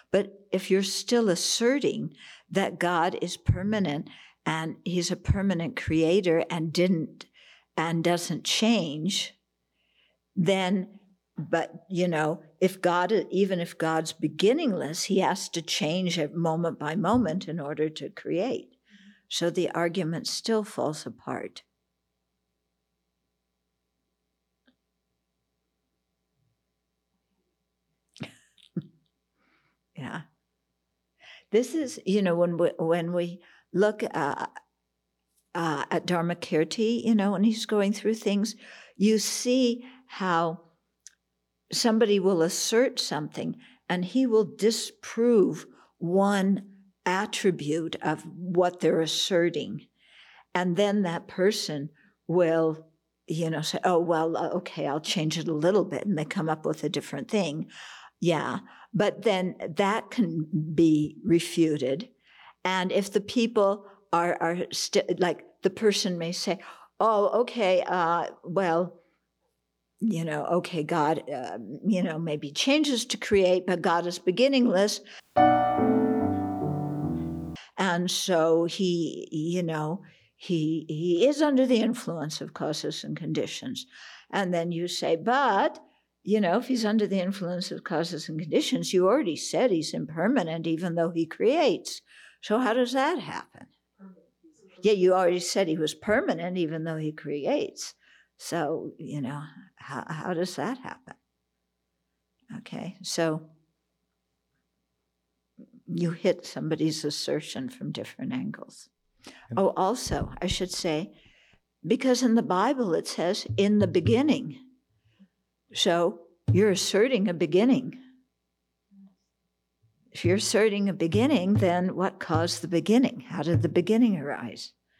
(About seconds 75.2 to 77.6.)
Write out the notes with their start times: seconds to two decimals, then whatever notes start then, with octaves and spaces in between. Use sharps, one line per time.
75.36 B1 D5 F#5
75.78 B2 A3 C4
76.20 G2
76.60 D3 F#3
77.02 E2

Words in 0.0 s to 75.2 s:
but if you're still asserting that god is permanent and he's a permanent creator and didn't and doesn't change then but you know if god even if god's beginningless he has to change it moment by moment in order to create so the argument still falls apart Yeah. This is, you know, when we, when we look uh, uh, at Dharmakirti, you know, when he's going through things, you see how somebody will assert something and he will disprove one attribute of what they're asserting. And then that person will, you know, say, oh, well, uh, okay, I'll change it a little bit. And they come up with a different thing. Yeah. But then that can be refuted. And if the people are, are st- like the person may say, oh, okay, uh, well, you know, okay, God, uh, you know, maybe changes to create, but God is beginningless.